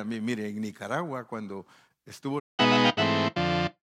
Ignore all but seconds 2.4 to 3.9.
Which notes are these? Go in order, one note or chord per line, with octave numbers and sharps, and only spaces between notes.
B2 G#3 B3 D#4 E5 F#5
E5 F#5
F5 G5
G#2 E3 A3 C4 E5 F#5
F2 D3 F3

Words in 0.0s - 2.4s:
a mí, mire, en Nicaragua, cuando estuvo